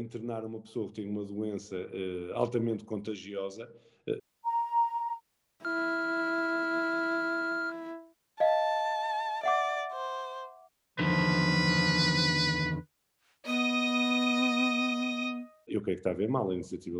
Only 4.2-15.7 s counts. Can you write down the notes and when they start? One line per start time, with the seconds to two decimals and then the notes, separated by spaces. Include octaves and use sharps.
4.45 A#5
5.65 E4 F6
8.40 D#5 F5 A5
9.43 D5 E5 F#5 D6
9.93 C5
10.99 E2 D3 D#3 F3 B4
13.46 B3 D#5 D#6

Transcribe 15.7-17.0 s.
eu creio que está a ver mal a iniciativa